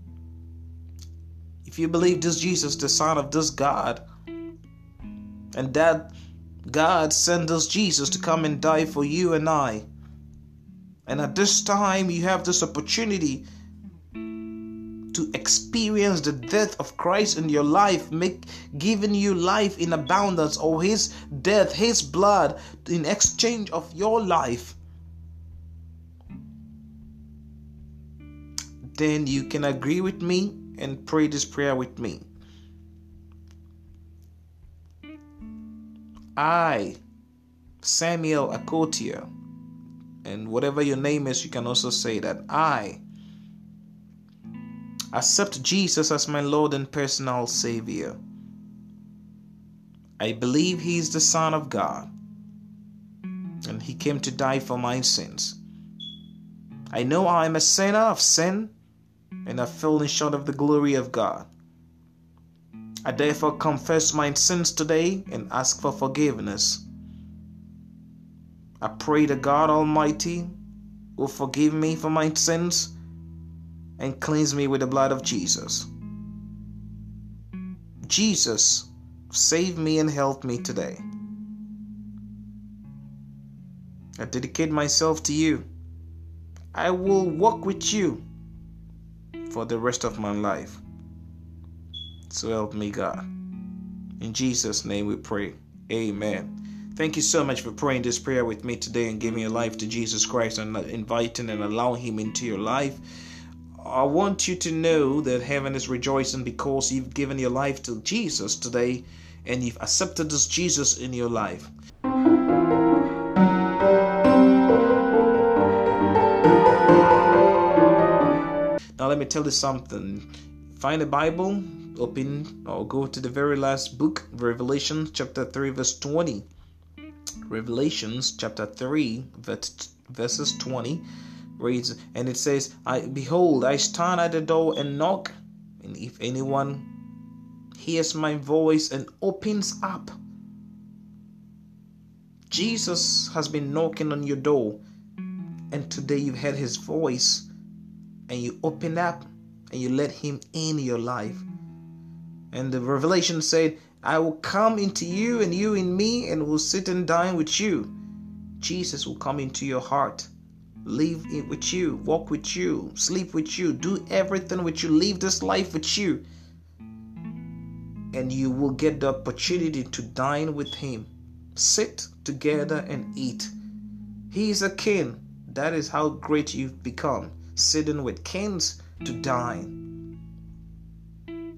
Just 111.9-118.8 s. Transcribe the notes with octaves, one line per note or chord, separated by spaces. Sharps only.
C4
E4
E3 F4
A#4
C#4
F#3
G3
C4
A#3 B4
B4
A#3 A4
A#4
G2 A#4
A#4
G2
A4
F3 A#4
B4
F3 C5
C5
B4
G3 C5
C5
C#5
E3 D5
D#5
D3 D5